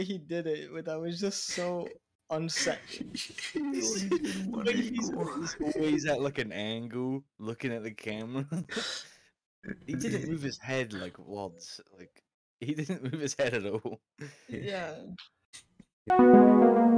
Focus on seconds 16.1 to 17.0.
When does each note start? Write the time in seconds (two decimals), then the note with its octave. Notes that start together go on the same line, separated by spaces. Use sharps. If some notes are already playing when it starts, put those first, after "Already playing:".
Already playing: F#4
16.19 B3
16.33 G#3
16.48 B3
16.62 A#3
16.76 A#3